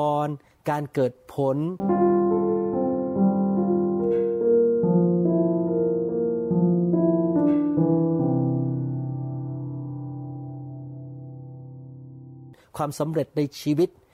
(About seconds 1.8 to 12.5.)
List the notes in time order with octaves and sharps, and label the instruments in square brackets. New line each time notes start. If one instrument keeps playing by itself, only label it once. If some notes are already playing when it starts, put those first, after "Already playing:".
Already playing: [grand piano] G3 C4
F4
A4
C4
G3
F4
A#4
A#3
F3
E4
A#4
A#3
F3
E4
D4
E3
C3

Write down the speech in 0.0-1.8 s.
รการเกิดผล